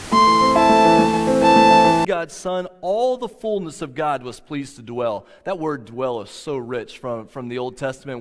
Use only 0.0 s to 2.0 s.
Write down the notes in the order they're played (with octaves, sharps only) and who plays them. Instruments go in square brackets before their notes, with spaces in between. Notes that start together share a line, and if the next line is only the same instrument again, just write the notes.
[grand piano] A3 [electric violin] C6
[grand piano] E3
C4
[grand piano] E4 [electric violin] A5
[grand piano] A3
E3
A3
E3
C4
[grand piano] E3 [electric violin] A5
[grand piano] A3
E3
E3